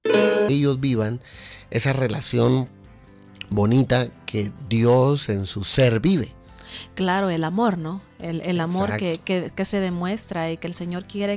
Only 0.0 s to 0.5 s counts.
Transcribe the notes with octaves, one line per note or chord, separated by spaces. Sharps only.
G#3 A4 B4